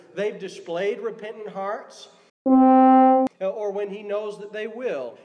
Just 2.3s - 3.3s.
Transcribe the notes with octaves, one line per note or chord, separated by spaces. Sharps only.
C4